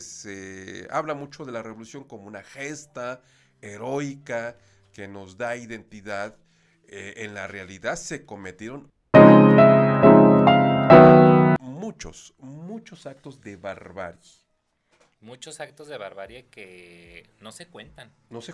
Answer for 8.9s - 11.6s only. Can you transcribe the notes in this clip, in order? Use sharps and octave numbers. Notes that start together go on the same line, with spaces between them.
C#3 F3 G#3 C4 D#4 D#5
E5
C#3 F3 G#3 C4 D#4 E5
F5
D#3 F#3 B3 E5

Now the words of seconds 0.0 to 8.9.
se habla mucho de la revolución como una gesta heroica que nos da identidad, eh, en la realidad se cometieron